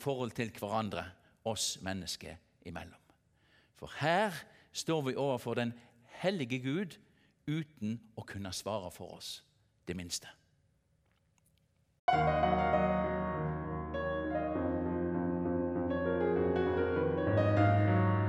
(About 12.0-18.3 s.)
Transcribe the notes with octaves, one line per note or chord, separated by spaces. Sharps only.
F#5
D#2 F5
D#5
F#3 F#5
F5
F#3 D#5
F#3
D#2
D#2
D#3 C#5
D#3
F5
D#5
F2
F3
F2
F2
F2
C#5
F3 A#4
G#4
F2 F#4
F#4
F2
A#4
D#3 B4
C#5
G#2
D#5
G#2 F5
F#3